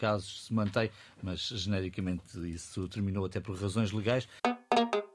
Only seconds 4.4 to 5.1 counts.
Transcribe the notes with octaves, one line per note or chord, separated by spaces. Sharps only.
B3
B3
A#3
G#3